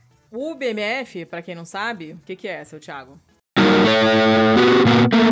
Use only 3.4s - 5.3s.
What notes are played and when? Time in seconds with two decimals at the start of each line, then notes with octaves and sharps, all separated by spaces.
3.58 F#3 G3 A#3 D#4 A#4
3.85 A3 C#5
4.56 B3 F#4 G4 B4
4.85 A#2 A#3 B3 F#4
5.13 A3 A#3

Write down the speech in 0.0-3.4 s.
O BMF, pra quem não sabe, o que, que é, seu Thiago?